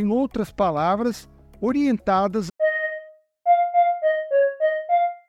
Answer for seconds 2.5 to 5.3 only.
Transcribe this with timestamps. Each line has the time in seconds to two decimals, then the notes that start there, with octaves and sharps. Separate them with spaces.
2.60 D#5
3.46 F5
3.73 F5
4.02 D#5
4.31 C#5
4.60 D#5
4.89 F5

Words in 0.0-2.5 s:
em outras palavras, orientadas